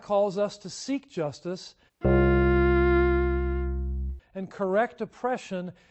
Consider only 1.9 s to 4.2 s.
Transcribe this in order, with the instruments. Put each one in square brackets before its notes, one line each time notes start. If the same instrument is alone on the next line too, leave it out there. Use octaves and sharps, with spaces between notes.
[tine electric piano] C2 [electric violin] F4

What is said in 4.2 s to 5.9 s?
and correct oppression